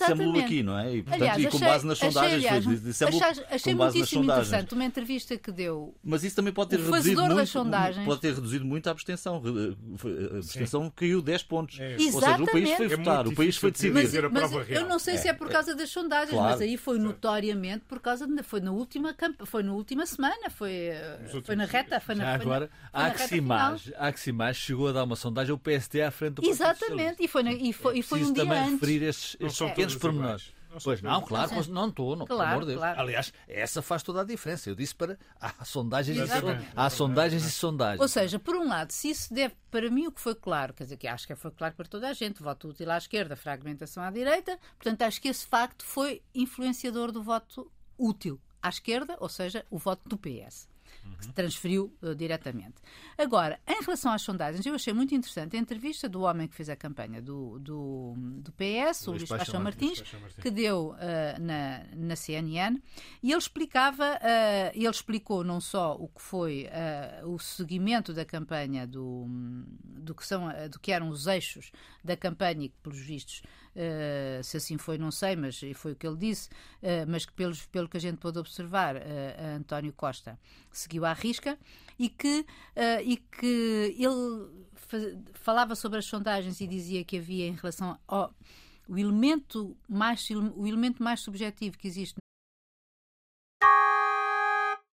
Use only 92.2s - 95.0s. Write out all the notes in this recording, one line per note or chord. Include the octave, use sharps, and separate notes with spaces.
G#4 G5 G#5 C#6 D6 A#6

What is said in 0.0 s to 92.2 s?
dissemos-lo aqui, não é? E, portanto, aliás, e com achei, base nas sondagens. Achei, aliás, achei, achei muitíssimo interessante uma entrevista que deu. Mas isso também pode ter reduzido muito. Pode ter reduzido muito a abstenção. A abstenção Sim. caiu 10 pontos. É. Ou seja, o país foi é votar, o país foi decidir. Mas, mas eu não sei se é por causa das sondagens, claro. mas aí foi notoriamente por causa de, foi na última última foi na última semana, foi, eh, foi na reta, foi na, Já agora, a Aximage, a Aximage chegou a dar uma sondagem ao PSD à frente do Exatamente, e foi, na, e foi, e foi um dia também antes. referir estes, estes pequenos pormenores. Pois não, claro, mas não estou, não, claro, amor de Deus. Claro. Aliás, essa faz toda a diferença. Eu disse para há sondagens, e, há sondagens e sondagens. Ou seja, por um lado, se isso deve, para mim, o que foi claro, quer dizer, que acho que foi claro para toda a gente, voto útil à esquerda, fragmentação à direita, portanto, acho que esse facto foi influenciador do voto útil à esquerda, ou seja, o voto do PS que se transferiu uh, diretamente. Agora, em relação às sondagens, eu achei muito interessante a entrevista do homem que fez a campanha do, do, do PS, o Luís Paixão Martins, Martins, que deu uh, na, na CNN, e ele explicava, uh, ele explicou não só o que foi o seguimento da campanha do, do, que são, do que eram os eixos da campanha e que, pelos vistos, Uh, se assim foi, não sei, mas foi o que ele disse, uh, mas que pelos, pelo que a gente pôde observar, uh, António Costa seguiu à risca e que, e que ele falava sobre as sondagens e dizia que havia em relação ao o elemento, mais, o elemento mais subjetivo que existe